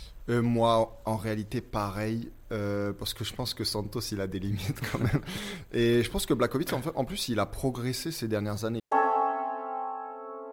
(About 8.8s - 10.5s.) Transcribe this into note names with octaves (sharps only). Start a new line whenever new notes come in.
C4 C#4 A4 E5